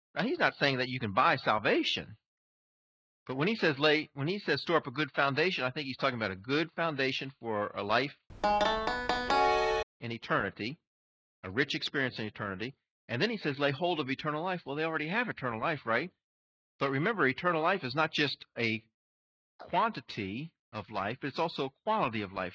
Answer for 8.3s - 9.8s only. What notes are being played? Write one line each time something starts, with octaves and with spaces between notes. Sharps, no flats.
G#3
G#3
A3
B3
B3
C#4 F#4 A4 D#5 G#5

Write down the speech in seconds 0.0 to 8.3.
Now, he's not saying that you can buy salvation. But when he says lay, when he says store up a good foundation, I think he's talking about a good foundation for a life